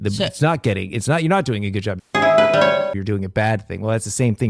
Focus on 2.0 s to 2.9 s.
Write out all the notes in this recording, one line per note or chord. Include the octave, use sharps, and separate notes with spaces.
G#4
E4
B4
G3
C#5